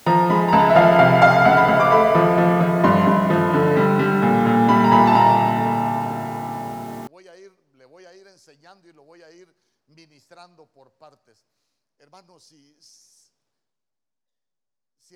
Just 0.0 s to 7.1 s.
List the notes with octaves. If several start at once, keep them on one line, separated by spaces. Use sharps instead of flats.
F3 A#5
G#3 B5
A#5
C#2 A5
E5
F3 F5
C3 F5
C3 F5
C#2 F#5
B5
C#2
D6
A3 B5
F3
F3
F3
G2 C6
G2
F3
D3
G3
G3
A#2
A#2
G3 B5
A#5
A#2 B5
A5
A#2 A#5